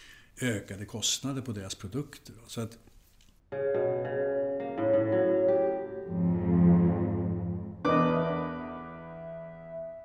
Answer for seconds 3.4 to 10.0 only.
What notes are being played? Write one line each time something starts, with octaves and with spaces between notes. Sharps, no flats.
C#3
B2
C#3
A#3
A2
A2
F#3
G4
F2 G#2
E2 D4 A#4 B4 D#5 D6
E5